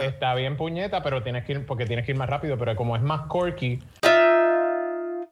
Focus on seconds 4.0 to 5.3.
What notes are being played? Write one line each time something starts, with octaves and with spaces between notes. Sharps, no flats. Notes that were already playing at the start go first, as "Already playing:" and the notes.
D#4 F4 E5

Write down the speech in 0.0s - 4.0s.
está bien puñeta, pero tienes que ir, porque tienes que ir más rápido, pero como es más corky,